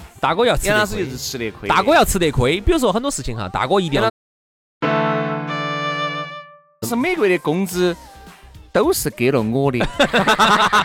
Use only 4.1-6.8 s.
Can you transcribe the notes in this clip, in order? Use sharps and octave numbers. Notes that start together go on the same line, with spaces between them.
D3 E3 A3
D5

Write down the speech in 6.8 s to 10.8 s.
是每个月的工资都是给了我的，